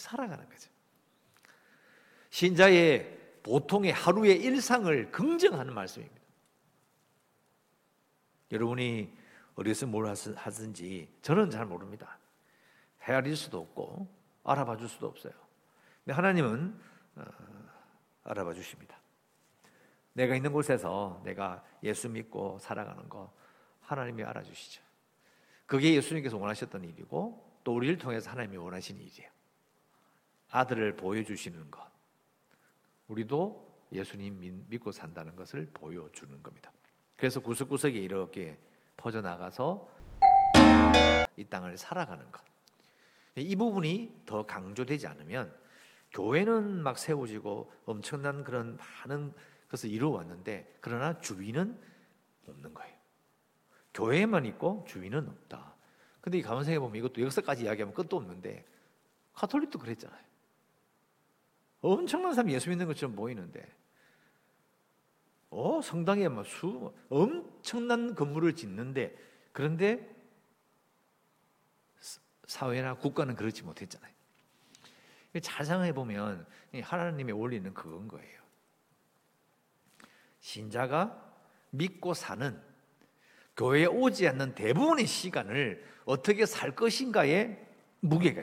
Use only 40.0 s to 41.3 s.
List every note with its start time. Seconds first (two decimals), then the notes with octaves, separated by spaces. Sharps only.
40.22 F#5 G5
40.54 D#2 G#3 C4 D#4 D#5
40.94 B4 D5 F5 F#5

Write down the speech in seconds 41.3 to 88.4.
이 땅을 살아가는 것. 이 부분이 더 강조되지 않으면 교회는 막 세워지고 엄청난 그런 많은 것을 이루어왔는데 그러나 주위는 없는 거예요. 교회에만 있고 주위는 없다. 근데 이 가만생각해 보면 이것도 역사까지 이야기하면 끝도 없는데 카톨릭도 그랬잖아요. 엄청난 사람이 예수 믿는 것처럼 보이는데 어 성당에 막수 엄청난 건물을 짓는데 그런데 사회나 국가는 그렇지 못했잖아요. 잘 생각해 보면 하나님의 원리는 그건 거예요. 신자가 믿고 사는 교회에 오지 않는 대부분의 시간을 어떻게 살 것인가에 무게가